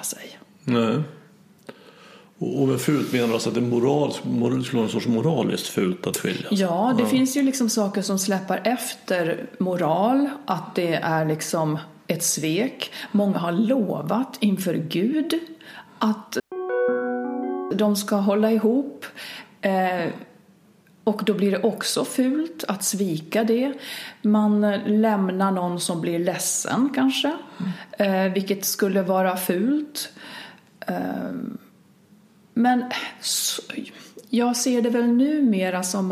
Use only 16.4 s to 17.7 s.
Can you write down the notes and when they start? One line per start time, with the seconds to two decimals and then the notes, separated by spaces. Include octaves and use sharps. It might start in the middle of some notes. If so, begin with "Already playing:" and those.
16.52 F#4
16.69 B4
16.88 B3
17.07 F#4
17.24 C#4
17.43 F#4